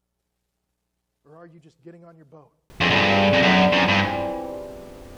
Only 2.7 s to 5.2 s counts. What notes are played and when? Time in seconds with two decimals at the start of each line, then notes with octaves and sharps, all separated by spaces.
2.80 F2 D3 F3 G#3 B3
2.91 F#2
2.96 G2
3.11 D3 G3 B3 D4
3.33 F2
3.42 F#2 D3 G3 B3 D4
3.72 F#2 E3 G3 C4 E4
3.88 G2
4.03 E3 G3 C4 E4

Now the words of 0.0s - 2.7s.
Or are you just getting on your boat,